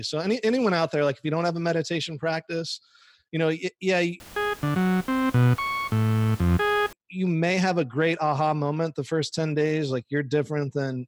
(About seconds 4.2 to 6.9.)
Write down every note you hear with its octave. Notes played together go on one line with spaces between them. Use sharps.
G#4
D3
F#3
C4
B2
C#6
A2
F2
G#4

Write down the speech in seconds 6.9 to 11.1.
you may have a great aha moment the first 10 days like you're different than